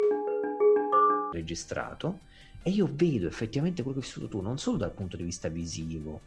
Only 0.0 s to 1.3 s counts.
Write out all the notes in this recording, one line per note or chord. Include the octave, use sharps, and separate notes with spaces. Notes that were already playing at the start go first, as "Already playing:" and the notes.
Already playing: G#4
D4
B4
D4
G#4
D4
C5 D6
D4